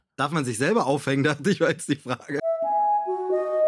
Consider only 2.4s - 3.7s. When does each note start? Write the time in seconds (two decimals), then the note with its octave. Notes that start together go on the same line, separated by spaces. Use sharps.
2.42 E5
2.64 G#5
3.07 F#4
3.31 D#5